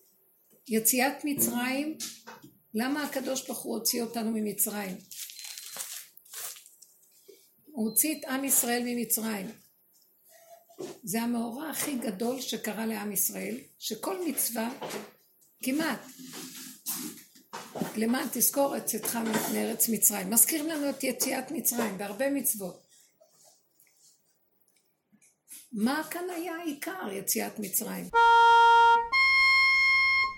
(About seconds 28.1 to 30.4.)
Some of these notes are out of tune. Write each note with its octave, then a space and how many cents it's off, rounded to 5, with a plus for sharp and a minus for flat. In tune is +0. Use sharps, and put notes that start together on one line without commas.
A#4 -5
C6 +40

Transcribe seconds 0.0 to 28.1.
יציאת מצרים, למה הקדוש ברוך הוא הוציא אותנו ממצרים? הוא הוציא את עם ישראל ממצרים. זה המאורע הכי גדול שקרה לעם ישראל, שכל מצווה, כמעט, למען תזכור את צאתך מארץ מצרים. מזכירים לנו את יציאת מצרים בהרבה מצוות. מה כאן היה העיקר יציאת מצרים?